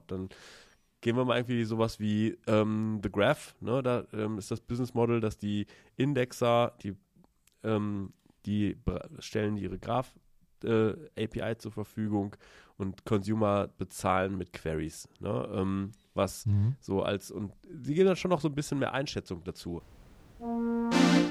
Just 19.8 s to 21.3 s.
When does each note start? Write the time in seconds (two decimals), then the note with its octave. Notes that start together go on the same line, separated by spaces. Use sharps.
20.42 A#3
20.91 F3 C4 D4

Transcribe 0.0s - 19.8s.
Dann gehen wir mal irgendwie sowas wie ähm, The Graph. Ne? Da ähm, ist das Business Model, dass die Indexer, die, ähm, die stellen ihre Graph äh, API zur Verfügung und Consumer bezahlen mit Queries. Ne? Ähm, was mhm. so als, und sie geben dann schon noch so ein bisschen mehr Einschätzung dazu.